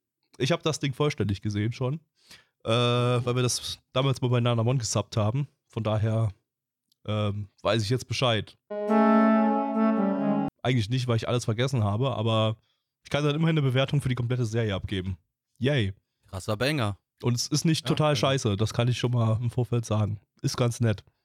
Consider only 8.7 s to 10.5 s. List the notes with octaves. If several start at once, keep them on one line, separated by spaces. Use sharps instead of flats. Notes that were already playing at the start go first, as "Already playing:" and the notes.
Already playing: G#3
A3 C#4
C#4
A3 C#4
G3
D#3 G#3